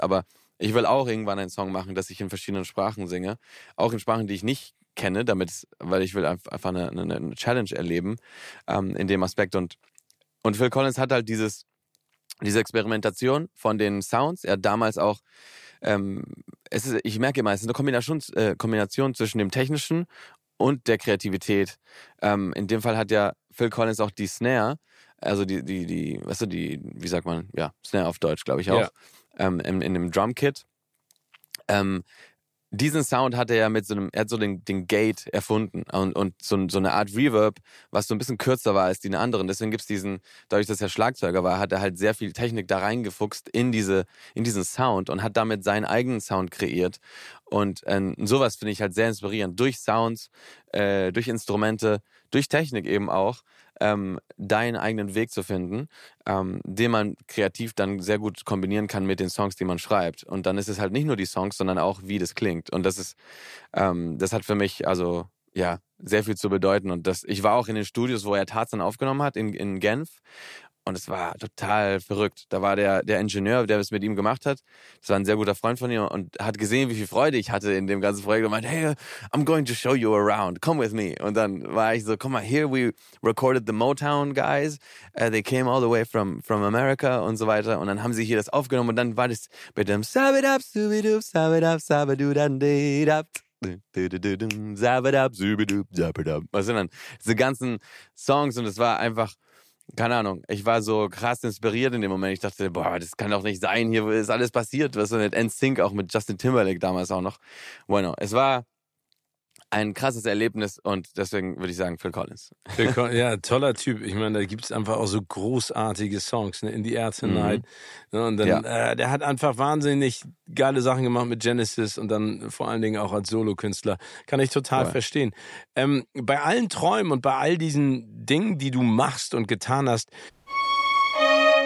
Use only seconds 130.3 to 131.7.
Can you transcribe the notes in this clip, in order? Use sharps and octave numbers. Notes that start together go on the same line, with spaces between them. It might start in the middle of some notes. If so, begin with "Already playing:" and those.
C#6
C#4 D#5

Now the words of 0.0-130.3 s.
Aber ich will auch irgendwann einen Song machen, dass ich in verschiedenen Sprachen singe, auch in Sprachen, die ich nicht kenne, damit, weil ich will einfach eine, eine Challenge erleben ähm, in dem Aspekt. Und, und Phil Collins hat halt dieses, diese Experimentation von den Sounds. Er hat damals auch, ähm, es ist, ich merke immer, es ist eine Kombination, äh, Kombination zwischen dem Technischen und der Kreativität. Ähm, in dem Fall hat ja Phil Collins auch die Snare, also die, die, die, weißt du, die, wie sagt man, ja, Snare auf Deutsch, glaube ich auch, ja. ähm, in, in dem Drumkit. Ähm, diesen Sound hat er ja mit so einem, er hat so den, den Gate erfunden und, und so, so eine Art Reverb, was so ein bisschen kürzer war als die anderen. Deswegen gibt's diesen, dadurch, dass er Schlagzeuger war, hat er halt sehr viel Technik da reingefuchst in diese, in diesen Sound und hat damit seinen eigenen Sound kreiert. Und äh, sowas finde ich halt sehr inspirierend. Durch Sounds, äh, durch Instrumente, durch Technik eben auch, ähm, deinen eigenen Weg zu finden, ähm, den man kreativ dann sehr gut kombinieren kann mit den Songs, die man schreibt. Und dann ist es halt nicht nur die Songs, sondern auch, wie das klingt. Und das ist, ähm, das hat für mich also ja sehr viel zu bedeuten. Und das, ich war auch in den Studios, wo er Tarzan aufgenommen hat in, in Genf und es war total verrückt. Da war der, der Ingenieur, der es mit ihm gemacht hat. Das war ein sehr guter Freund von ihm und hat gesehen, wie viel Freude ich hatte in dem ganzen Projekt und meinte, hey, I'm going to show you around. Come with me. Und dann war ich so, komm mal, here we recorded the Motown guys. Uh, they came all the way from, from America und so weiter. Und dann haben sie hier das aufgenommen und dann war das mit dem Sabidab, Subidub, Sabidab, Subidub, Sabadab. Was sind dann diese ganzen Songs und es war einfach keine Ahnung, ich war so krass inspiriert in dem Moment. Ich dachte, boah, das kann doch nicht sein, hier ist alles passiert. Was ist denn NSYNC auch mit Justin Timberlake damals auch noch. Bueno, es war ein krasses Erlebnis und deswegen würde ich sagen Phil Collins. Phil Collins ja, toller Typ. Ich meine, da gibt es einfach auch so großartige Songs, ne? In the Air Tonight. Mhm. Ne? Und dann, ja. äh, der hat einfach wahnsinnig geile Sachen gemacht mit Genesis und dann vor allen Dingen auch als Solokünstler. Kann ich total Voll. verstehen. Ähm, bei allen Träumen und bei all diesen Dingen, die du machst und getan hast,